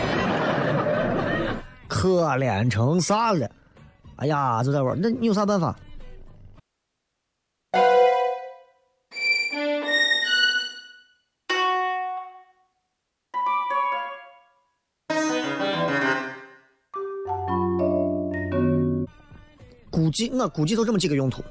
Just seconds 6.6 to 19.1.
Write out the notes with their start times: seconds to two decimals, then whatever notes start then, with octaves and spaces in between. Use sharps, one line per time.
7.74 B4 C5 F5 F#5
9.15 D7
9.54 D4
9.86 A#6
10.29 F#6
11.50 F#4
13.34 B5
13.46 D6
13.70 C#5
13.92 F5
15.10 D#4
15.29 B3
15.44 C#3
15.59 G3
15.73 E2
15.88 C#3
16.01 C3
16.94 G4 D6
17.25 F#2 F#5 A5
17.48 F#3 C#4 F4 B5
17.79 D4 C#5 D#5 E5
18.31 F#2 A#6
18.52 D#3 B3 C#4 F#4 C#5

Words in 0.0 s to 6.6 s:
可怜成啥了？哎呀，就在玩，那你有啥办法？